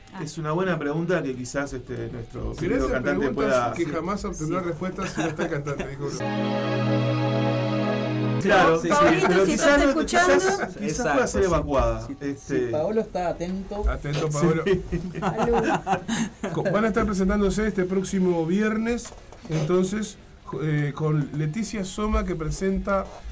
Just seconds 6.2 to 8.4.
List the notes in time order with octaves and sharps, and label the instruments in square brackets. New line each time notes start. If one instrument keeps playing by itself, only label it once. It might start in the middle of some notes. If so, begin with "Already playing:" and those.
Already playing: [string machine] B2 G#3 D#4 C#5 D#5 G#5
E5
D#5
E5
B2 G#3 D#4 D#5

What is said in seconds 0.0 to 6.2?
Ah. Es una buena pregunta que quizás este, nuestro Si cantante pueda. que jamás obtendrá respuestas si no está el cantante, Bruno.